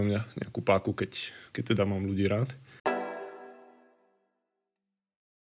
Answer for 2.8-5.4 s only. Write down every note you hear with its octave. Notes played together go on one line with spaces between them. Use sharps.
G3 B3 E4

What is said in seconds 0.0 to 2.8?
mňa nejakú páku, keď, keď teda mám ľudí rád.